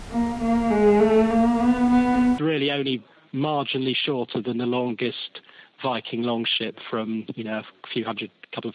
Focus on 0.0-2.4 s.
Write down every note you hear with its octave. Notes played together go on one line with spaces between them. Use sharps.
A#3
A#3
G#3
A3
A#3
B3
B3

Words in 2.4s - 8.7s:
really only marginally shorter than the longest Viking longship from you know a few hundred, couple of